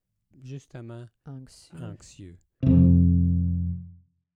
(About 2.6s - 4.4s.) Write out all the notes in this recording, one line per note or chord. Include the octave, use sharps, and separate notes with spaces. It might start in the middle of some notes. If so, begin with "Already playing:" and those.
F2 C3